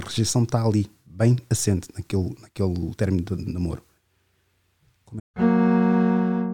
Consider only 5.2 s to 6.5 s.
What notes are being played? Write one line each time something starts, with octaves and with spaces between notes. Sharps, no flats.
F#3 A#3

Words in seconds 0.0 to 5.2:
rejeição está ali, bem assente naquele, naquele término de namoro. Como